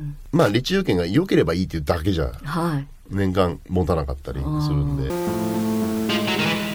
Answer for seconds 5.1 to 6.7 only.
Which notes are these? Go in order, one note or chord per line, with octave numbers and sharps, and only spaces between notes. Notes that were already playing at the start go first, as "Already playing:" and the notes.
Already playing: F3
A2
A3
A2
F3 G#3
F#3
D#3 G#3
E3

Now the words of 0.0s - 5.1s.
まあ、立中券が良ければいいっていうだけじゃ、はい。年間持たなかったりするんで。